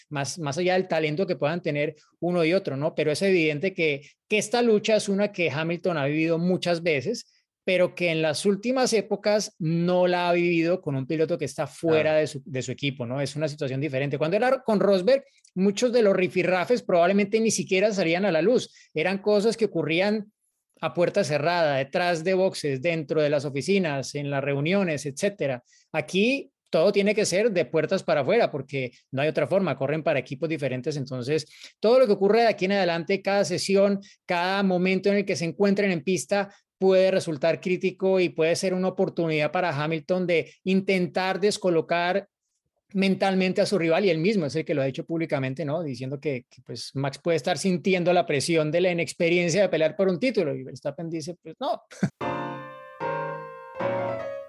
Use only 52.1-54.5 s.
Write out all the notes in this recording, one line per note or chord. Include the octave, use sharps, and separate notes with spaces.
C#3 F3 A#3 D4 C5 D5
D#3 G#3 C#4 A#4 C5
C5
A#2 F#3 A3 C4 D#4 B4 C#5
F5
E5
C#5 D#5